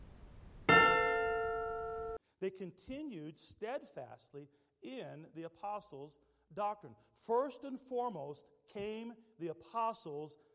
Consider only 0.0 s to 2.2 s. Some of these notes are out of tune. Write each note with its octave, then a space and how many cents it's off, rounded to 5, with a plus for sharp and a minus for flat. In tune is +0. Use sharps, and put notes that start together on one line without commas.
A4 +30 F5 +0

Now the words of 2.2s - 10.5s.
They continued steadfastly in the apostles' doctrine. First and foremost came the apostles'